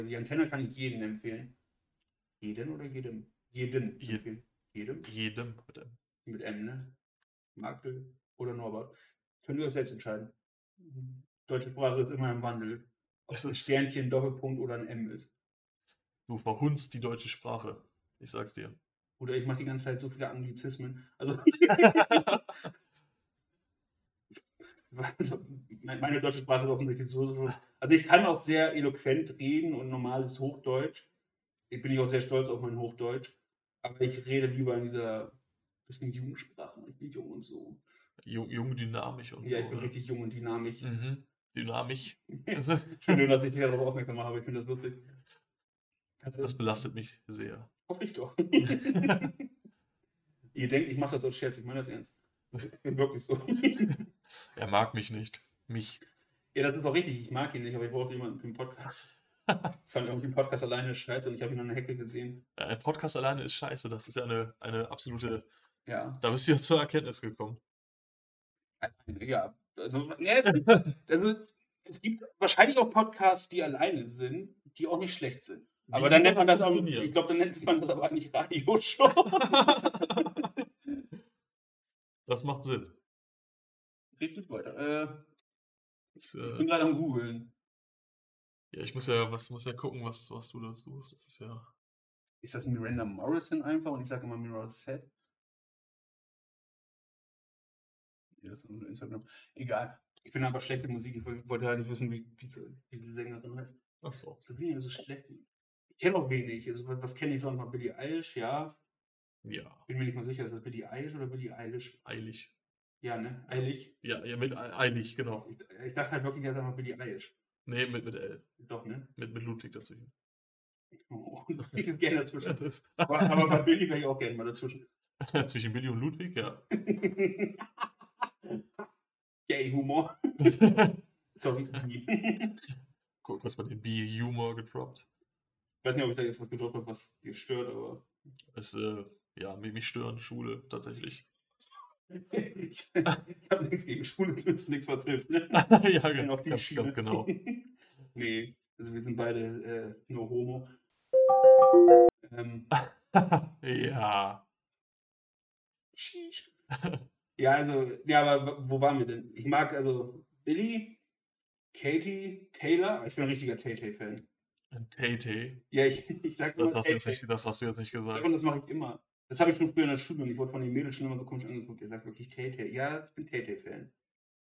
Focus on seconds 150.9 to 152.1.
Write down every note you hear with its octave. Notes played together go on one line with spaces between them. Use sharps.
C5
G5 D6
C5
G5 D6
F4
B4 F5